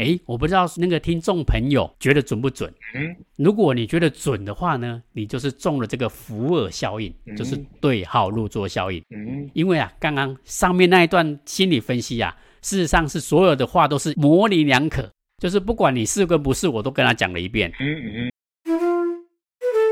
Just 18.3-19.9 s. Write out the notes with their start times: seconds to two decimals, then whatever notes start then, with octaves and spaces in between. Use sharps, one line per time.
18.67 E4
18.78 F4
19.62 B4
19.73 A4